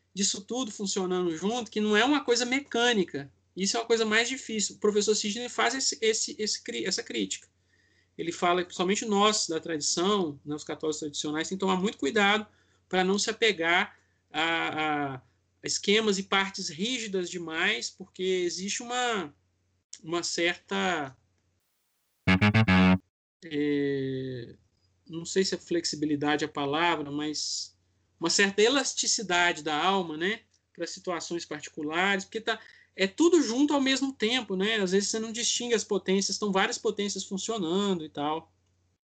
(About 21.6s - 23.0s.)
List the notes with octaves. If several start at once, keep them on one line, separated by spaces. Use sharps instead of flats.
F#2
G#2
A2
F#2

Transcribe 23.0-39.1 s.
é, não sei se é flexibilidade a palavra, mas uma certa elasticidade da alma, né, para situações particulares, porque tá é tudo junto ao mesmo tempo, né? Às vezes você não distingue as potências, estão várias potências funcionando e tal.